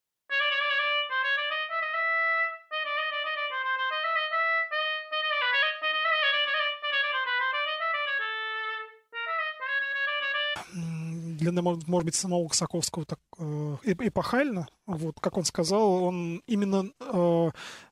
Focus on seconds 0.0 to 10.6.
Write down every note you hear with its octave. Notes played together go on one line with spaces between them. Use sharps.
C#5
D5
C#5
D5
C#5
D5
C5
C#5
D5
D#5
E5
D#5
E5
D#5
D5
D#5
D5
D#5
D5
C5
C5
C5
D#5
E5
D#5
E5
D#5
D#5
D#5
D5
B4
C#5
D#5
D#5
D#5
E5
D#5
C#5
D5
C#5
D#5
D5
D5
C#5
D5
C5
B4
C5
D5
D#5
E5
D5
C#5
A4
A#4
E5
D#5
C5
C#5
C#5
C#5
D5
C#5
D5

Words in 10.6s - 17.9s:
для, может быть, самого Косаковского так э, эпохально. Вот, как он сказал, он именно э,